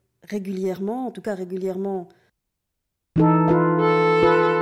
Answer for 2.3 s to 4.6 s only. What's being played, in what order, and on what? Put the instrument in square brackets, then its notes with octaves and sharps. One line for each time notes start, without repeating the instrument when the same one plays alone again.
[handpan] E3 D#4 A4
F4 B4 F5
[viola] A4
[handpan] F4 B4